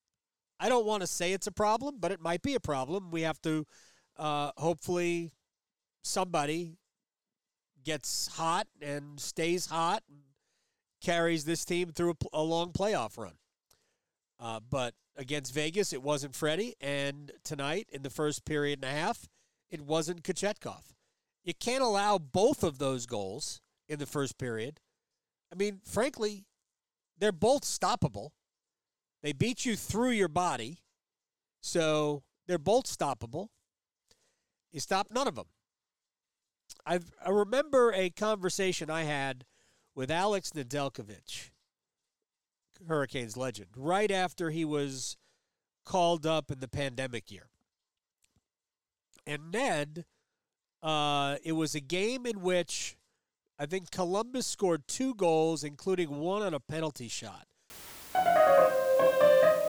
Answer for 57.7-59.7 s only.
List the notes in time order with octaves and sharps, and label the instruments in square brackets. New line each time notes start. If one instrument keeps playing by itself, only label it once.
[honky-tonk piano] F#5
F5
D#5
C#5
C5
C5
D5
D#5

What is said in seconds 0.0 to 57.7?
I don't want to say it's a problem, but it might be a problem. We have to uh, hopefully somebody gets hot and stays hot and carries this team through a, a long playoff run. Uh, but against Vegas, it wasn't Freddie, and tonight in the first period and a half, it wasn't Kochetkov. You can't allow both of those goals in the first period. I mean, frankly, they're both stoppable. They beat you through your body, so they're both stoppable. You stop none of them. i I remember a conversation I had with Alex Nedeljkovic, Hurricanes legend, right after he was called up in the pandemic year. And Ned uh, it was a game in which I think Columbus scored two goals, including one on a penalty shot.